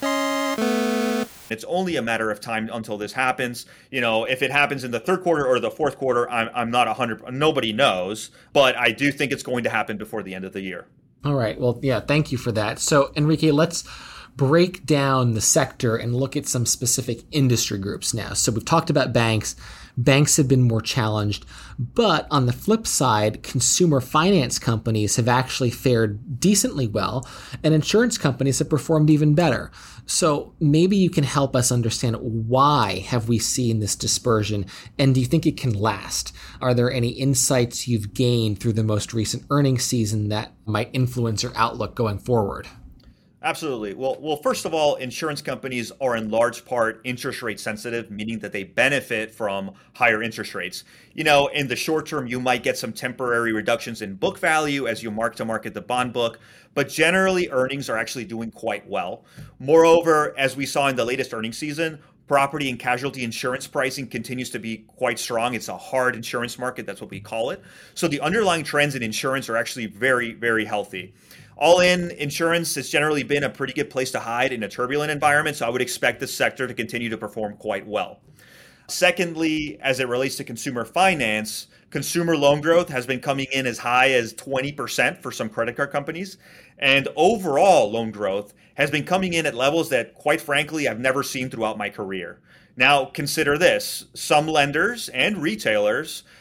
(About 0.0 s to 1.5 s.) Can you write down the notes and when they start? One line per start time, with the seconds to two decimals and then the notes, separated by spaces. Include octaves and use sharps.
0.02 C#4 D#5 C6
0.58 A3 B3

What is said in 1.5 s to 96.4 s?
It's only a matter of time until this happens. You know if it happens in the third quarter or the fourth quarter i'm, I'm not 100 nobody knows but i do think it's going to happen before the end of the year. All right. Well yeah thank you for that. So enrique let's break down the sector and look at some specific industry groups now so we've talked about banks banks have been more challenged. But on the flip side, consumer finance companies have actually fared decently well, and insurance companies have performed even better. So maybe you can help us understand why have we seen this dispersion, and do you think it can last? Are there any insights you've gained through the most recent earnings season that might influence your outlook going forward? Absolutely. Well, well, first of all, insurance companies are in large part interest rate sensitive, meaning that they benefit from higher interest rates. You know, in the short term, you might get some temporary reductions in book value as you mark to market the bond book, but generally earnings are actually doing quite well. Moreover, as we saw in the latest earnings season, property and casualty insurance pricing continues to be quite strong. It's a hard insurance market, that's what we call it. So the underlying trends in insurance are actually very, very healthy all in insurance has generally been a pretty good place to hide in a turbulent environment, so I would expect this sector to continue to perform quite well. Secondly, as it relates to consumer finance, consumer loan growth has been coming in as high as 20% for some credit card companies. And overall loan growth has been coming in at levels that, quite frankly, I've never seen throughout my career. Now, consider this some lenders and retailers